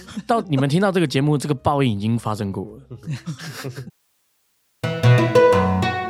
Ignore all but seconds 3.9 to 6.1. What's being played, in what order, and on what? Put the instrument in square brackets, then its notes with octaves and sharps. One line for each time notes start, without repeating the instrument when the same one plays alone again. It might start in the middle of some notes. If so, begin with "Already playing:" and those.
[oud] E3
B2
E4
B4
F#2
F#4